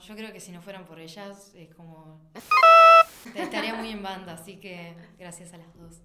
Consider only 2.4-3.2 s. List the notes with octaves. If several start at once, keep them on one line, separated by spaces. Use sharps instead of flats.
D#6
C6
E5